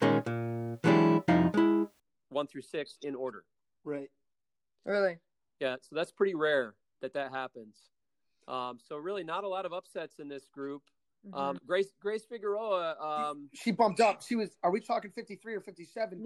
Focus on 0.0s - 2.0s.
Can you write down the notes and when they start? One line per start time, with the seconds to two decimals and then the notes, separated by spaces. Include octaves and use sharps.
0.02 A#2 D#3 G#3 A#3 C#4 G#4
0.26 A#2
0.84 E3 F#3 G#3 D4 E4 G4
1.28 C2 F2 F3 D#4 E4 F5
1.54 G#3 E4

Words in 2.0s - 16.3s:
one through six in order. right. Really? Yeah, so that's pretty rare that that happens. Um, so really, not a lot of upsets in this group. Mhm. Um, Grace Grace Figueroa. Um, She bumped up. She was. Are we talking fifty three or fifty seven?